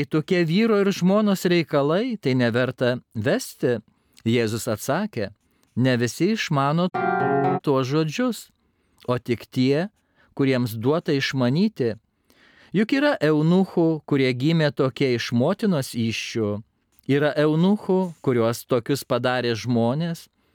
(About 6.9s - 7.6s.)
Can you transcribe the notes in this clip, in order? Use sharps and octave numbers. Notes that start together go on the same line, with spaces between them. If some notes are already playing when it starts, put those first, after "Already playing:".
F#3 F4 G4
C#3
F#3